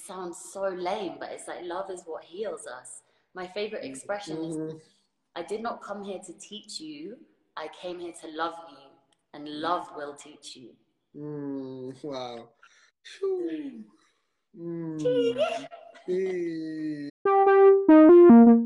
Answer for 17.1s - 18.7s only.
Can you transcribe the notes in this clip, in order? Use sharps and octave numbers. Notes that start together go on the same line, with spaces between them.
G4
G4
D#4
F4
A#3
A#3